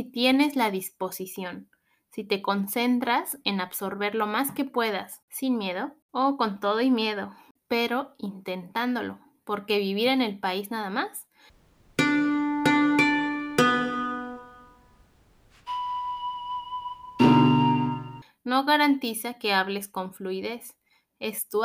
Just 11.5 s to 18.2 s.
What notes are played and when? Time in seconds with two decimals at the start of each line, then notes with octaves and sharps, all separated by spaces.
11.99 D4
12.65 D4
12.99 D5
13.58 B3
15.67 B5
17.20 B2 D3 A#5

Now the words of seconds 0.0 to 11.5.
tienes la disposición, si te concentras en absorber lo más que puedas, sin miedo o con todo y miedo, pero intentándolo, porque vivir en el país nada más